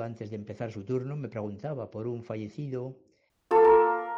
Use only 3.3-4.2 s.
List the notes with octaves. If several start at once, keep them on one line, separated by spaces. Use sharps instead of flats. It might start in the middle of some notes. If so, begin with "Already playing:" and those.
A#3 F4 A4
A#4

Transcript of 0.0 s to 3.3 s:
antes de empezar su turno me preguntaba por un fallecido,